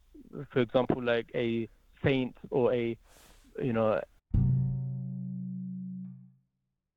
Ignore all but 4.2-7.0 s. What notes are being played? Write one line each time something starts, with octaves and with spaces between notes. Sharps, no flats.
C3 F#3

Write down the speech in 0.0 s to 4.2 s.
For example, like a saint or a you know,